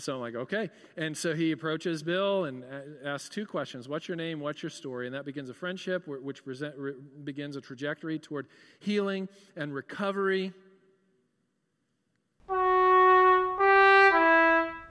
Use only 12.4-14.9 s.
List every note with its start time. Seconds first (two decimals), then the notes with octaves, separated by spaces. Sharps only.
12.51 F#4
13.60 G4
14.13 E4